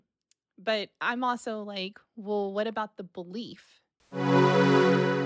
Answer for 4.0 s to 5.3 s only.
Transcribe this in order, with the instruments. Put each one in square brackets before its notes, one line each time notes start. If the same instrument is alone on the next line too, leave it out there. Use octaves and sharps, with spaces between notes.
[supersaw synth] C#3 F#3 B4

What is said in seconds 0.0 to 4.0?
But I'm also like, well, what about the belief